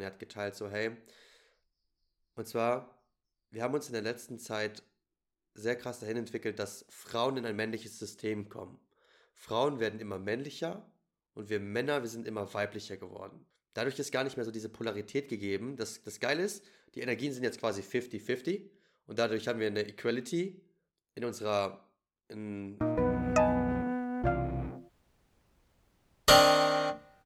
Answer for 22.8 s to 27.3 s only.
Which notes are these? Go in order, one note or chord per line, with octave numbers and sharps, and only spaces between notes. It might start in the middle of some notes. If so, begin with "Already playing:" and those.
A#2 D#4
B1 F2 B3 B4
D#5 G#5 A5 B5
B1 C3 E3 F4 D5 F5
D#3 C4 D4 D#4 A#4 D#5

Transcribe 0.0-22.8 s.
er hat geteilt so, hey, und zwar, wir haben uns in der letzten Zeit sehr krass dahin entwickelt, dass Frauen in ein männliches System kommen. Frauen werden immer männlicher und wir Männer, wir sind immer weiblicher geworden. Dadurch ist gar nicht mehr so diese Polarität gegeben. Das, das Geile ist, die Energien sind jetzt quasi 50-50 und dadurch haben wir eine Equality in unserer in,